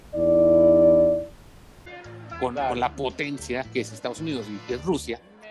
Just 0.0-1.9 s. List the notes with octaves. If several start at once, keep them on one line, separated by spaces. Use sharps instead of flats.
E2 D#4 E4 D5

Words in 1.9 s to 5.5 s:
con, Claro. con la potencia que es Estados Unidos y que es Rusia,